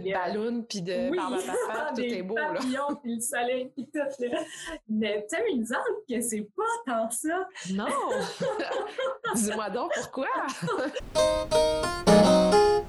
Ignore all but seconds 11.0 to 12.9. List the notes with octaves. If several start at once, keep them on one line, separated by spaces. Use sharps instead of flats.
D#4 C5
D#4 A#4
F4
A#1 G#3 D4 D#4 F4 A4
F#3 C4 D#4
F4 G#4